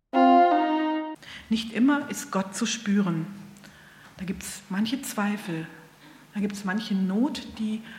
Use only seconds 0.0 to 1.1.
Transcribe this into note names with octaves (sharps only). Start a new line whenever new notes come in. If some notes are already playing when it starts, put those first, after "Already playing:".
C4 F4
D#4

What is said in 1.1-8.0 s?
Nicht immer ist Gott zu spüren. Da gibt es manche Zweifel, da gibt es manche Not, die